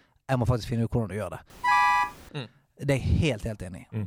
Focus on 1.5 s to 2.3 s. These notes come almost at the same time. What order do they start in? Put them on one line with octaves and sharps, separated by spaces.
B5 G#5 D6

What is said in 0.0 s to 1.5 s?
Jeg må faktisk finne ut hvordan du gjør det.